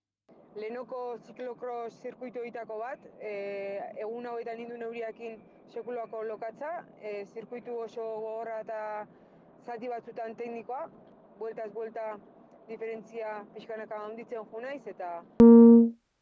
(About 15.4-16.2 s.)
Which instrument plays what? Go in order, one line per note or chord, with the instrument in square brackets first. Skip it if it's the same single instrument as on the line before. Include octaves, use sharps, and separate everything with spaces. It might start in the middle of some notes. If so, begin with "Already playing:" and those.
Already playing: [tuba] A#3